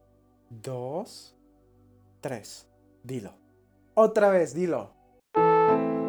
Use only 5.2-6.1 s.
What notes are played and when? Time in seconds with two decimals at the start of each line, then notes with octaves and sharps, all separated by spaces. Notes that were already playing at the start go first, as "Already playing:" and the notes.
5.36 E3 A4
5.68 A3 C4 E4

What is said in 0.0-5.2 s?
2, 3. Dilo. Otra vez, dilo.